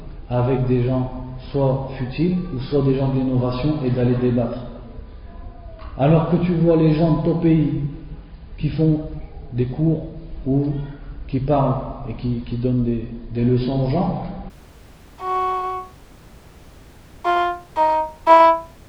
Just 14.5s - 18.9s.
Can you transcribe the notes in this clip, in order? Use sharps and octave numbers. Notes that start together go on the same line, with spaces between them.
F#4
F4
D#4
E4